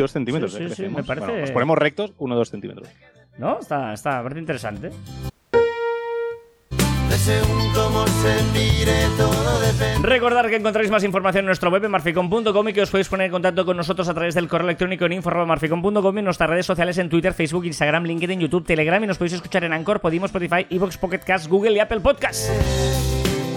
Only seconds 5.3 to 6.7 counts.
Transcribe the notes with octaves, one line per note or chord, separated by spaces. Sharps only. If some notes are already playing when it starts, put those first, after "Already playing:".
A#4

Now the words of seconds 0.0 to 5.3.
y 2 centímetros. Sí, eh, sí, sí, crecemos. me parece- Bueno, nos ponemos rectos, 1 o 2 centímetros. ¿No? Está, está, parece interesante.